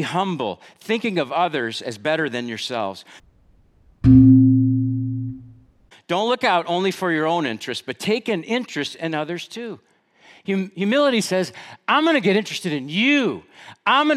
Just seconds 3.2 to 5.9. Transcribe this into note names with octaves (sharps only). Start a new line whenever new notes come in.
A#2 C4